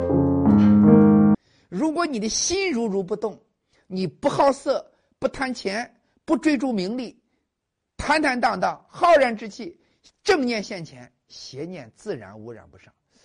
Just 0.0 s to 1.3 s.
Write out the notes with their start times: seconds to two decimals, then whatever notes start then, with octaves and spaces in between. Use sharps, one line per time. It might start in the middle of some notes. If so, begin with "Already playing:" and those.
Already playing: F2 C5
0.09 C#3 F3
0.46 G#2
0.83 D#3 A#3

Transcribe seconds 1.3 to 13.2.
如果你的心如如不动，你不好色，不贪钱，不追逐名利，坦坦荡荡，浩然之气，正念现前，邪念自然污染不上。